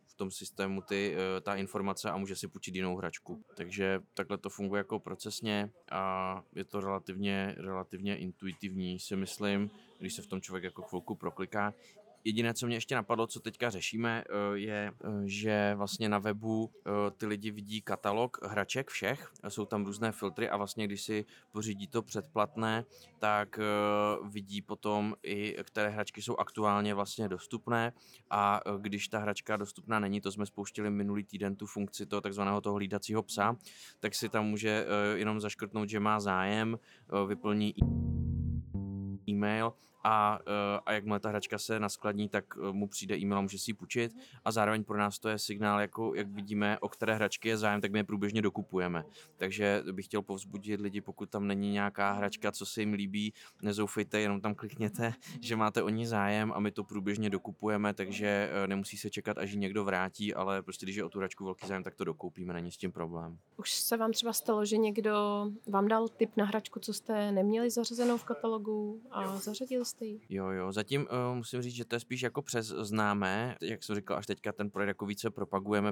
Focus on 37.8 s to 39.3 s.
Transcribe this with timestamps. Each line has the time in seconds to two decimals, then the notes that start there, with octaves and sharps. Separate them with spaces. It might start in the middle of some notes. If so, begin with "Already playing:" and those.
37.81 F#1 E2 C3 A#3
38.74 G2